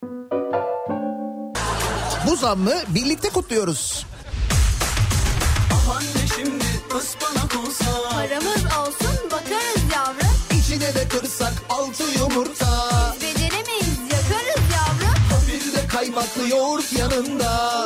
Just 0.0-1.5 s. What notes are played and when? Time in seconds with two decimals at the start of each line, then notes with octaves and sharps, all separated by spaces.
0.03 B3
0.31 C#4 F#4 B4 D5 D#5
0.53 B4 C#5 D5 E5 F5 A5
0.89 A3 D4 C5 C#5 G5